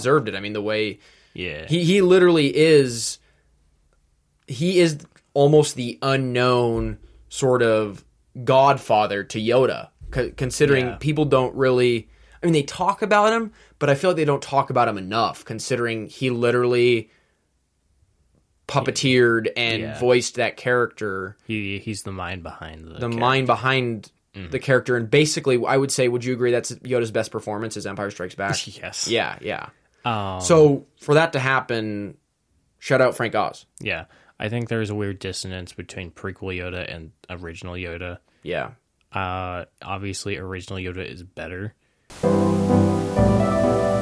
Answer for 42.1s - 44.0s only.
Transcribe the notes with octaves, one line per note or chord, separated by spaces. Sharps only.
G2 E3 G3 B3 C5
G2 E3 G3 B3
B1 A2 G3 B3 D5
D5
E5
D5
B1 A2 G3 B3 D5
D5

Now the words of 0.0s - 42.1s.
deserved it. I mean, the way Yeah, he he literally is he is almost the unknown sort of godfather to Yoda considering Yeah. people don't really I mean they talk about him but I feel like they don't talk about him enough considering he literally puppeteered and Yeah. voiced that character he he's the mind behind the the character. mind behind Mm-hmm. the character and basically I would say would you agree that's Yoda's best performance is Empire Strikes Back Yes. yeah yeah Um, so for that to happen shout out Frank Oz yeah. I think there's a weird dissonance between prequel Yoda and original Yoda. yeah Uh, obviously, original Yoda is better.